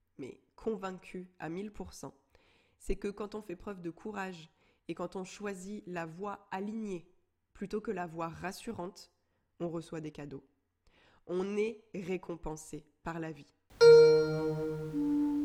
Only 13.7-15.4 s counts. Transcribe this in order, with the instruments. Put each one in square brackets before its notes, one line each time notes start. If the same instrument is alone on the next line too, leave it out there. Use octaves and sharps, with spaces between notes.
[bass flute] D#3 [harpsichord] A#4
[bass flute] D4